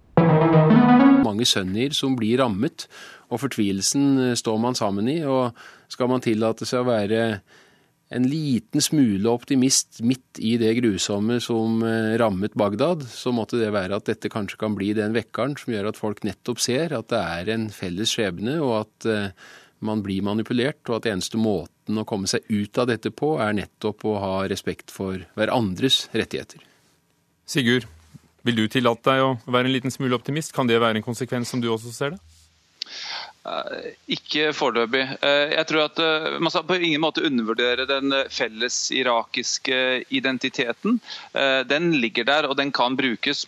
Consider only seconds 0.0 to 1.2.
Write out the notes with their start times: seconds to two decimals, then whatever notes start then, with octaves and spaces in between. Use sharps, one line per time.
0.17 E3
0.29 D#3
0.41 E3
0.53 D#3
0.70 A3
0.76 B3
0.88 B3
0.99 C#4